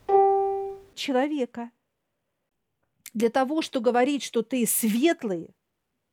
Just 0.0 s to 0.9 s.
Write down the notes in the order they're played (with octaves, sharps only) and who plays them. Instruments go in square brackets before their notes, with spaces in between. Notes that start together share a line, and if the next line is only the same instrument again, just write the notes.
[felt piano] G4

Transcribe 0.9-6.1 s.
человека. Для того, что говорить, что ты светлый,